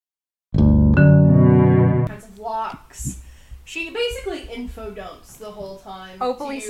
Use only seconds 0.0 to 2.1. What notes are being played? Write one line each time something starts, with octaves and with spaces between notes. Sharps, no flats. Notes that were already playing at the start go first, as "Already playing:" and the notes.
G1 D2
F#2 D3
B2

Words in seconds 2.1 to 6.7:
kinds of locks. She basically info dumps the whole time. Opalise